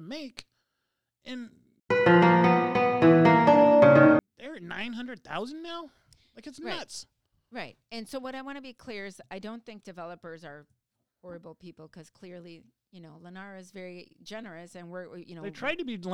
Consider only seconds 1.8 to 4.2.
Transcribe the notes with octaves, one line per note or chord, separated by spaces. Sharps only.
B4
F3
A#3
B3
B3
E3
A#3
D4
C#3
D#3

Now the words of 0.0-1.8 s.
make, and